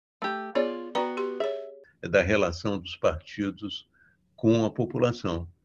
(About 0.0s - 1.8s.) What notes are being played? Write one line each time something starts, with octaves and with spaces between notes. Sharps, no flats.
A3 G4
B3 F4 G#4 C#5 D5
B3 F#4 D5 G5 A#5
G4 C6
G#4 C#5 E5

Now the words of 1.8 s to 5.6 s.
da relação dos partidos com a população.